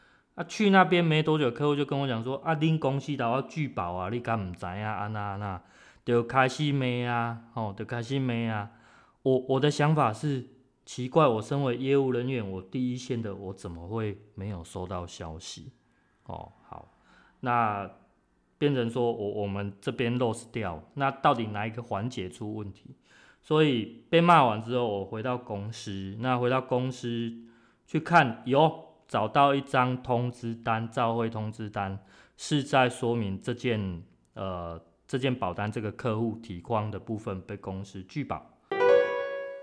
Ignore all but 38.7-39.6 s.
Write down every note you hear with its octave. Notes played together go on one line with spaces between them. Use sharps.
G4
B4
C#5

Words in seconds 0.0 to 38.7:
啊，去那边没多久，客户就跟我讲说啊，恁公司都要拒保啊，你敢唔知啊？啊那那，就开始骂啊，哦，就开始骂啊，我我的想法是。奇怪，我身为业务人员，我第一线的，我怎么会没有收到消息？哦，好，那 变成说我我们这边 loss 掉，那到底哪一个环节出问题？所以被骂完之后，我回到公司，那回到公司去看，有找到一张通知单，照会通知单，是在说明这件呃这件保单这个客户体况的部分被公司拒保。